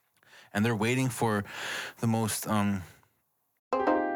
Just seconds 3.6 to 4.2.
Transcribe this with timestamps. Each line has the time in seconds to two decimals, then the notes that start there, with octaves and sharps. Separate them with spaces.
3.73 C4 G#4
3.79 G4
3.87 C4 D#4 F4
3.95 G4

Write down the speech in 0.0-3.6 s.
and they're waiting for the most um,